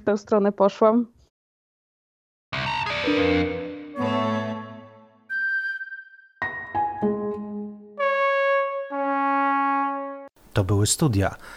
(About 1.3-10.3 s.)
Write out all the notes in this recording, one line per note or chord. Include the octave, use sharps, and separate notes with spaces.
C2
A5 A#5
G#4 D5
D4 A#4 B4
F2
A2 A3 B3 C#5
G6
A#6
G#5
G#3
C#5
C#4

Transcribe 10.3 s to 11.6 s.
To były studia,